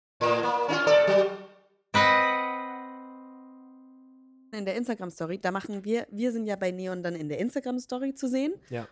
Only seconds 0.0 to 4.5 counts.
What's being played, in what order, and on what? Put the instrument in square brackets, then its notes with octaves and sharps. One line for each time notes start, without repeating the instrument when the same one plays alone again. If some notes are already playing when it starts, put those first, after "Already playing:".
[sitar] A2
A#3
C#4 D#4 F4
A#2 A4 D5
F#3
[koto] C4 B4 D#5 F#5